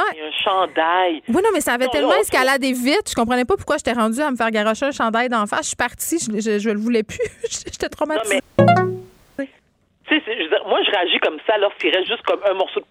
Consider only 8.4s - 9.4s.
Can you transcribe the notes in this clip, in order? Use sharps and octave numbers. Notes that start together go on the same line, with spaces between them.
A#2 F3 G#3 C#5
F5
F#4